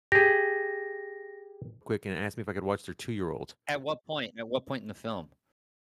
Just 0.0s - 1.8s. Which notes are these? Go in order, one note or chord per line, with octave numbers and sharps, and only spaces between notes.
G4 G#4 A#6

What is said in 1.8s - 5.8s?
quick and asked me if I could watch their two year old. At what point? At what point in the film?